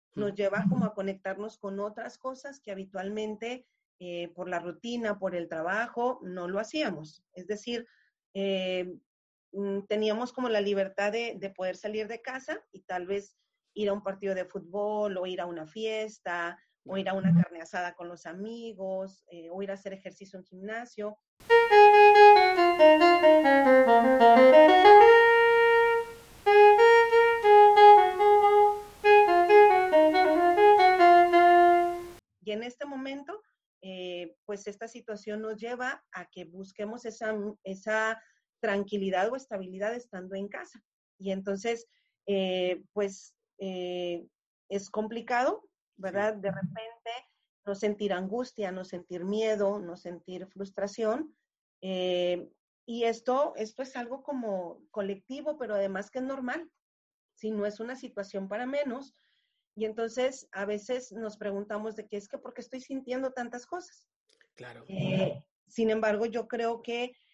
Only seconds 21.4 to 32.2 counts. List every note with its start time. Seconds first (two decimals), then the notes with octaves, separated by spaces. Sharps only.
21.50 A#4
21.71 G#4
21.93 G#4
22.15 G#4
22.36 F#4
22.57 F4
22.79 D#4
23.01 F4
23.23 D#4
23.44 C#4
23.65 C4
23.87 A#3
24.03 C4
24.20 A#3
24.36 C4
24.52 D#4
24.68 F#4
24.85 G#4
25.00 A#4
26.47 G#4
26.78 A#4
27.11 A#4
27.44 G#4
27.77 G#4
27.97 F#4
28.19 G#4
28.41 G#4
29.05 G#4
29.27 F4
29.49 G#4
29.70 F#4
29.92 D#4
30.14 F#4
30.25 D#4
30.35 F4
30.57 G#4
30.79 F#4
30.99 F4
31.33 F4